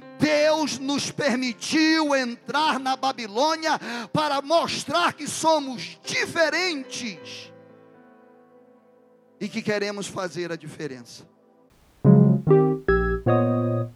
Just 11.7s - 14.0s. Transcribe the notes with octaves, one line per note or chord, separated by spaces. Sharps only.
C#3 F3 F#3 G#3
D#3 C4 G4
A#1 G4 E6 G#6
A#2 B3 C5 C#5 D#5 D#6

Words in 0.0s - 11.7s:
Deus nos permitiu entrar na Babilônia para mostrar que somos diferentes e que queremos fazer a diferença.